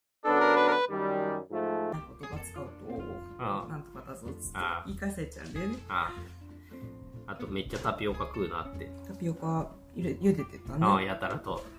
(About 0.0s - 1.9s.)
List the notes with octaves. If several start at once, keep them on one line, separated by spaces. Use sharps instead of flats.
F#2 D3 F#3 B3 D4 A4
A#4
B4
A#4
B4
F#2 D#3 G3
G#2 F3 A3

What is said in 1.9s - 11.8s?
言葉使うとあなんとかだぞっつってあ言い返されちゃうんだよね。あ。あとめっちゃタピオカ食うなって。タピオカ茹で茹でてたね。ああ、やたらと。